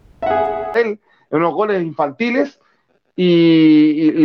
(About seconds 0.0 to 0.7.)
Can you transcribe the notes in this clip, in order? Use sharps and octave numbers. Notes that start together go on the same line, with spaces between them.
G#4 E5 F#5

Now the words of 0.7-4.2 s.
de él, en unos goles infantiles, y,